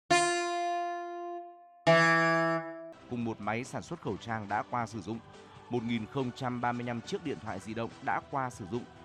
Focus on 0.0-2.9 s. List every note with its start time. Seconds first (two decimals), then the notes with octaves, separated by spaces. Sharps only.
0.11 F4
1.87 E3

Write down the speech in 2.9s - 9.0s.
cùng một máy sản xuất khẩu trang đã qua sử dụng, 1.035 chiếc điện thoại di động đã qua sử dụng